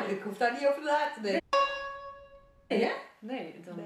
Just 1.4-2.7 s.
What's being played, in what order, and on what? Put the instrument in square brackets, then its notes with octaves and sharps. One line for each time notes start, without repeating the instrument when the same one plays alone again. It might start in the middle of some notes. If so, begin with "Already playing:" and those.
[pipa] C#5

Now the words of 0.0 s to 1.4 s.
Ik hoef daar niet over na te denken.